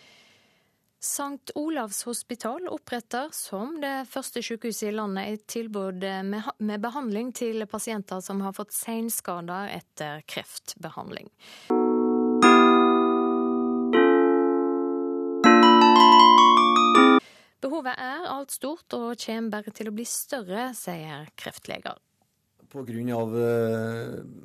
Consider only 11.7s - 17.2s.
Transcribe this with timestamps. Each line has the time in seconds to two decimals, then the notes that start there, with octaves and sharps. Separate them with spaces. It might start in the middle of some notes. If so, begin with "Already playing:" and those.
Already playing: B3 D#4 F#4 A4
12.42 B3 E4 G4 D#6
13.93 C#4 F4 A4
15.44 A#3 D4 F4 E6
15.63 B5
15.81 A5
15.96 C6
16.00 B5
16.12 B5
16.20 C6
16.38 C#6
16.57 D6
16.76 D#6
16.95 C4 E4 G#4 D6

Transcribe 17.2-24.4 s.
Behovet er alt stort og kommer bare til å bli større, sier kreftleger. Pga. Uh,